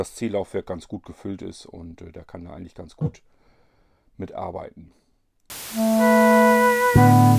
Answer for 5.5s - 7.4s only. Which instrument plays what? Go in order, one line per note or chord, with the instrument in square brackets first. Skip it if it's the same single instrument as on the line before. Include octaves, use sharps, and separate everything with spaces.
[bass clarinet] A3
[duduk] B4
[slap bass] A2 D3 [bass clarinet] B3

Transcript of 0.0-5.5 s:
das C-Laufwerk ganz gut gefüllt ist und äh, der kann da eigentlich ganz gut mitarbeiten.